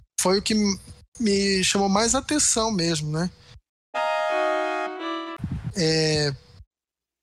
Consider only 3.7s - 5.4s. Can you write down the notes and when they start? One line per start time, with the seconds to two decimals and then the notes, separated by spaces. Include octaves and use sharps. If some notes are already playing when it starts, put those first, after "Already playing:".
3.95 D#5 F5 G#5 A#5
4.31 D#4 F#4
4.98 E4 D5